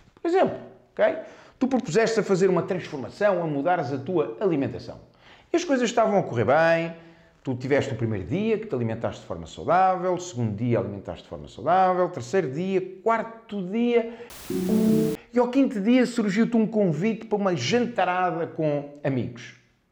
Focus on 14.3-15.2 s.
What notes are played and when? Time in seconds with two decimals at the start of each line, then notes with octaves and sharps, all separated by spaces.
14.50 F#3
14.69 A3
14.88 D#3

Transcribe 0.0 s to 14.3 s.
Por exemplo, ok? Tu propuseste a fazer uma transformação, a mudares a tua alimentação. E as coisas estavam a correr bem, tu tiveste o primeiro dia que te alimentaste de forma saudável, segundo dia alimentaste de forma saudável, terceiro dia, quarto dia,